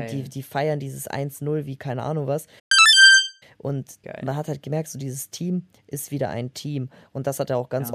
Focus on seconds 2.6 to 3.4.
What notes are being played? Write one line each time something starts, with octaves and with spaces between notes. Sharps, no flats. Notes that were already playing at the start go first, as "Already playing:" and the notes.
G6
E6
A6
G6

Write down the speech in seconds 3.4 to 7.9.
Und Geil. man hat halt gemerkt, so dieses Team ist wieder ein Team. Und das hat er auch ganz ja.